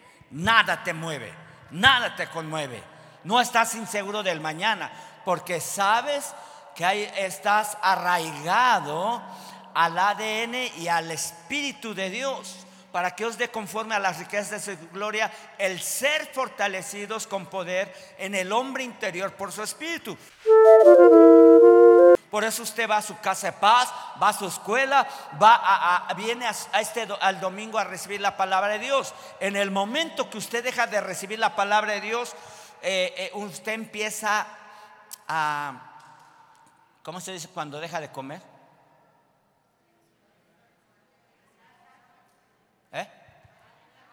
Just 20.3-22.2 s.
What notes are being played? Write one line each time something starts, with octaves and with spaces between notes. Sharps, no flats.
A4
E5
E5
F4 D5
F4 C5
A#4
E4 A4
A#4
F4
C5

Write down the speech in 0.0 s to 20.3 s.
Nada te mueve, nada te conmueve. No estás inseguro del mañana, porque sabes que estás arraigado al ADN y al espíritu de Dios para que os dé conforme a las riquezas de su gloria el ser fortalecidos con poder en el hombre interior por su espíritu.